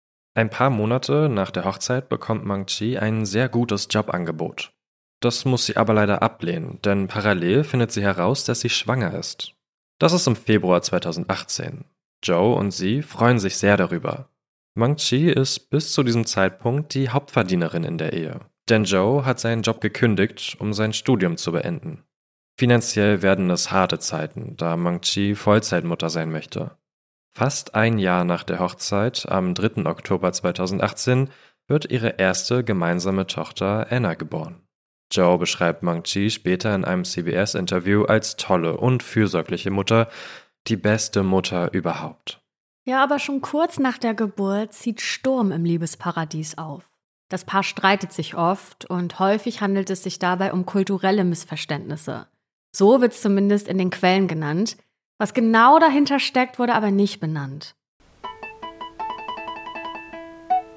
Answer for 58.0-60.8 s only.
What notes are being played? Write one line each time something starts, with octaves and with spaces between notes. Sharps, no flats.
A4 B5
A5
E4 B5
B5
A4 A5
B5
A5
B5
E4 A5
B5
A5
B5
E4 A5
B5
A5
E4
A4 F#5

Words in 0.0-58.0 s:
Ein paar Monate nach der Hochzeit bekommt Mang Chi ein sehr gutes Jobangebot. Das muss sie aber leider ablehnen, denn parallel findet sie heraus, dass sie schwanger ist. Das ist im Februar 2018. Joe und sie freuen sich sehr darüber. Mang Chi ist bis zu diesem Zeitpunkt die Hauptverdienerin in der Ehe. Denn Joe hat seinen Job gekündigt, um sein Studium zu beenden. Finanziell werden es harte Zeiten, da Mang Chi Vollzeitmutter sein möchte. Fast ein Jahr nach der Hochzeit, am 3. Oktober 2018, wird ihre erste gemeinsame Tochter Anna geboren. Joe beschreibt Mang Chi später in einem CBS-Interview als tolle und fürsorgliche Mutter, die beste Mutter überhaupt. Ja, aber schon kurz nach der Geburt zieht Sturm im Liebesparadies auf. Das Paar streitet sich oft und häufig handelt es sich dabei um kulturelle Missverständnisse. So wird es zumindest in den Quellen genannt. Was genau dahinter steckt, wurde aber nicht benannt.